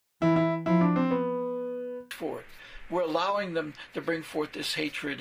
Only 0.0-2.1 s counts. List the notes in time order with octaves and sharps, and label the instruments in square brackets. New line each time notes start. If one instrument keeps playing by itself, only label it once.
[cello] E3 [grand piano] E4
[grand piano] E4
[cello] F3 [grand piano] E4
[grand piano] D4
C4
B3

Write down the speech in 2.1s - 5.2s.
for it. We're allowing them to bring forth this hatred,